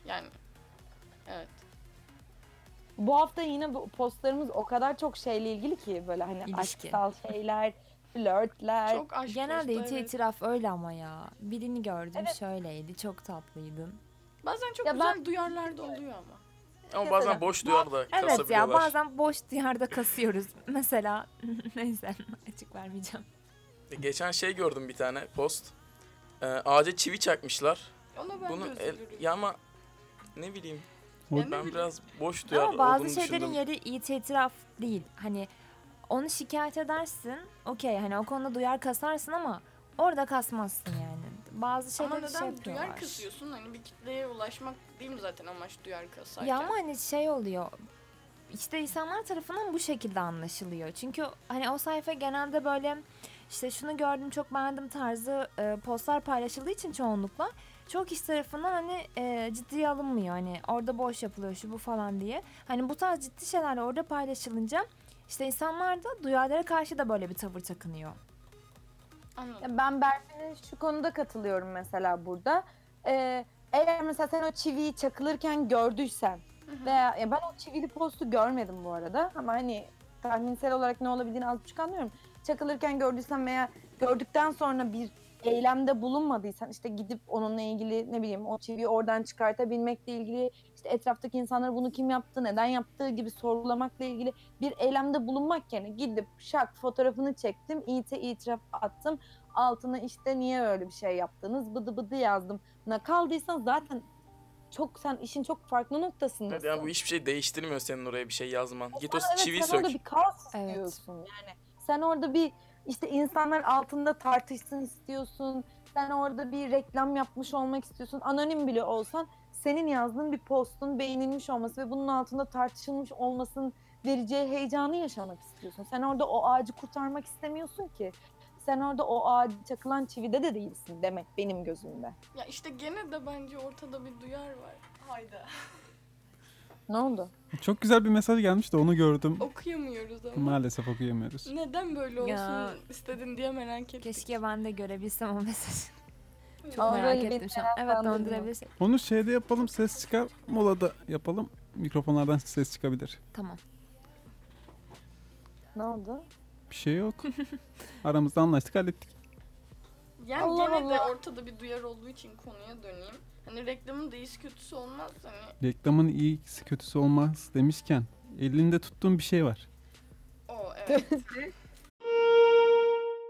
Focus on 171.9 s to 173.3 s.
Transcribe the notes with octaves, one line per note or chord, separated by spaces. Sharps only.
A#4